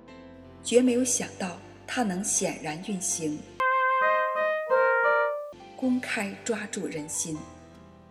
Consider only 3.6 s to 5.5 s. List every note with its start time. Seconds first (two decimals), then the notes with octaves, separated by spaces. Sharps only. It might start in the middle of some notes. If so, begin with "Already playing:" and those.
Already playing: C5
4.02 D#5
4.36 D#5
4.69 A#4 C5
5.04 D5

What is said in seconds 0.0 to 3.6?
绝没有想到他能显然运行，